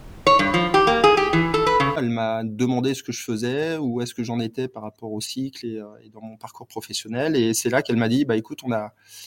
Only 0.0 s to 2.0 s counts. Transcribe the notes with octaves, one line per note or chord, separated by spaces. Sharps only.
C#5
G2
F3
G4
A#3
G#4
G4
E3
A4
B4
C#3